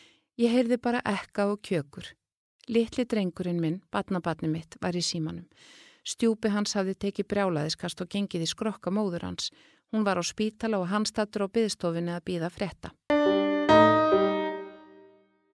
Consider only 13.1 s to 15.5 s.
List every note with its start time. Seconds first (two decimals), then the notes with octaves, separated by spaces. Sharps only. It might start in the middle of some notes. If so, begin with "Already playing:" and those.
Already playing: D4
13.26 G3
13.69 A2 D#4
14.12 G3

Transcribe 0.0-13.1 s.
Ég heyrði bara ekka og kjökur. Littli drengurinn minn, batnabatni mitt, var í símanum. Stjúpi hans hafði tekið brjálaðiskast og gengið í skrokka móður hans. Hún var á spítala og hann stattur á byðstofinni að býða frétta.